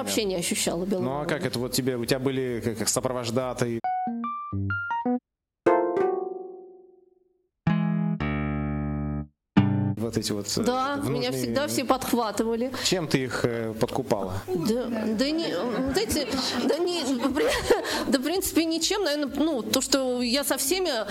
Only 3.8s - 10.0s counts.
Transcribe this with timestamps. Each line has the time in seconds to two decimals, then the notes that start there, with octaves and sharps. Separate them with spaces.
3.84 F#5
4.07 A#3
4.24 D6
4.53 G2
4.70 F6
4.91 A#5
5.06 B3
5.66 E4 F4 A4 A#4 C5
5.97 F#4 G4
7.67 E3 G#3
8.20 D2
9.57 G#2 C3 G3 D4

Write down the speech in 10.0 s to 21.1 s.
вот эти вот э, Да, внужные... меня всегда все подхватывали. Чем ты их э, подкупала? Да, да не, вот эти, да не, да в принципе ничем, наверное, ну, то, что я со всеми